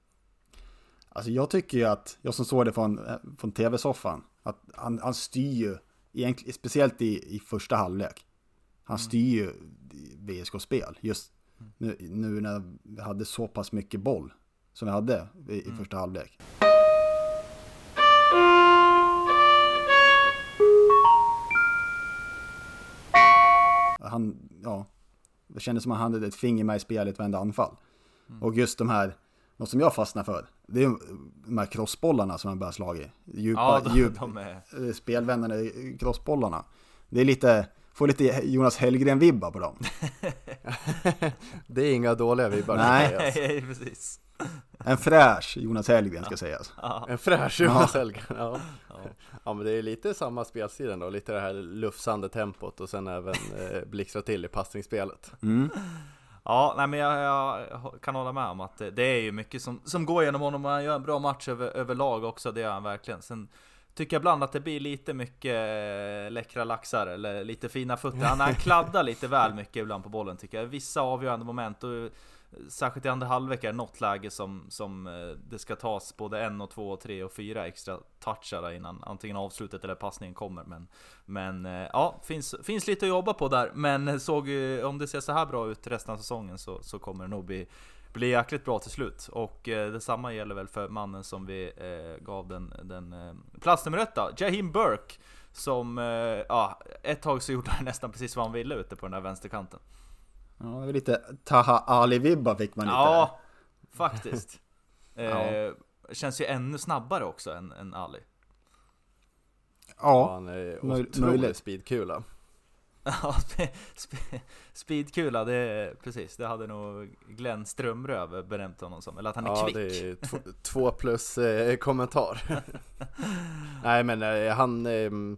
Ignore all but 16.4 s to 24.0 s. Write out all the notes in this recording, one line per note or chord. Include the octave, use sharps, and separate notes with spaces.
D#5
D5
F4
D5
C#5
G#4
C#6
A#5
F6 D7
F5 C#6 A#6 B6 C#7 D7